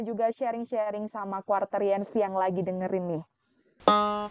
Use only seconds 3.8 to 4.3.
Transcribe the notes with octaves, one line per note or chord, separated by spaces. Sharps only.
G#3